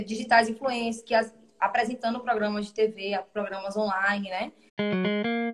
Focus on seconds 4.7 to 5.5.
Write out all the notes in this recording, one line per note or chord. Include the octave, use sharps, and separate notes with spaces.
G#3
F#3
G#3
A#3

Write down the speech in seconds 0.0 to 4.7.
digitais influências, que as, apresentando programas de TV, programas online, né?